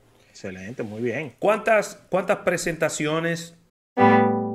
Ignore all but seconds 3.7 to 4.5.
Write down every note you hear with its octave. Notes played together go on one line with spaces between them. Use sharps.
A2 G3 B3